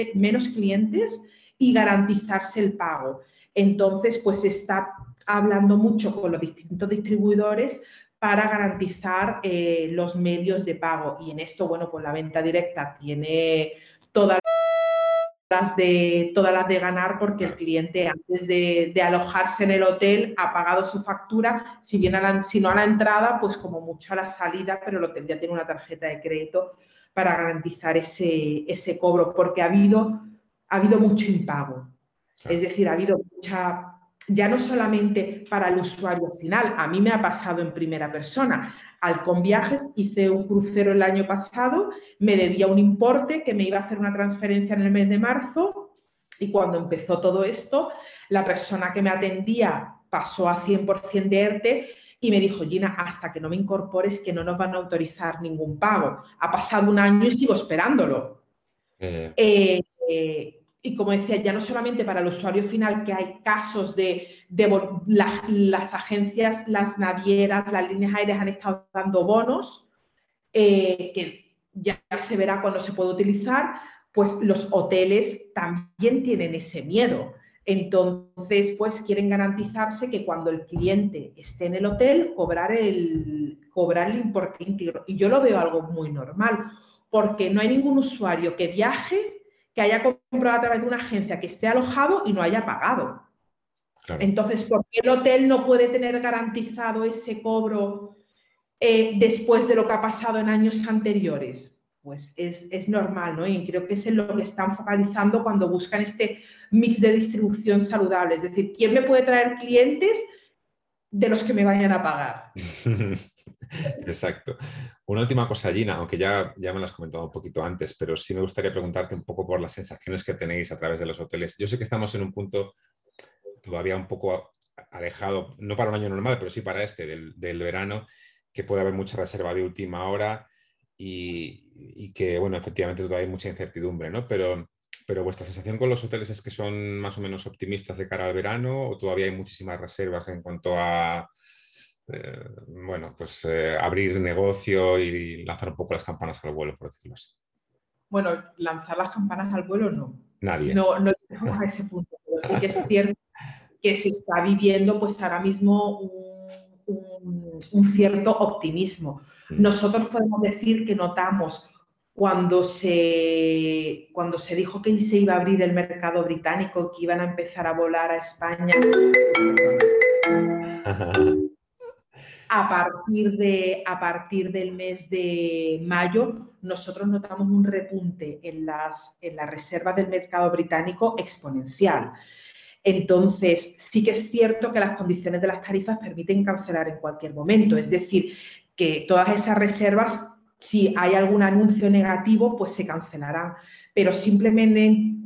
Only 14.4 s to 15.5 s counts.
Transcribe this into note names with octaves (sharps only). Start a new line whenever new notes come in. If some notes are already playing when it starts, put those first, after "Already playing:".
E5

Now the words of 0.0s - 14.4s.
menos clientes y garantizarse el pago. Entonces, pues se está hablando mucho con los distintos distribuidores para garantizar eh, los medios de pago. Y en esto, bueno, pues la venta directa tiene todas